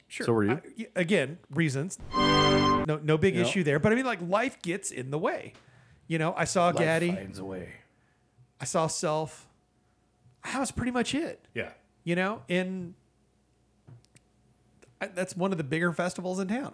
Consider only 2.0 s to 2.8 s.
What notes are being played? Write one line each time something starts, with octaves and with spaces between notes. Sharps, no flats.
G2 D3 G3 B3 C6